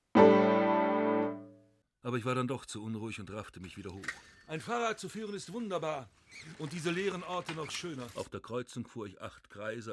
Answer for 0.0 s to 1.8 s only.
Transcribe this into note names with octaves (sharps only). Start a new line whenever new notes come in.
A2 G3 D4 A4